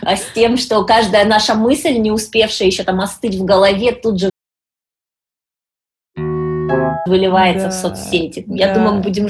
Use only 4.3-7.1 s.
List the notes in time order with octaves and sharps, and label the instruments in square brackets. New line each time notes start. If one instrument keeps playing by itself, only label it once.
[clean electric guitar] D#2 [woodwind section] F#4
[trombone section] C3 [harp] E5 G#5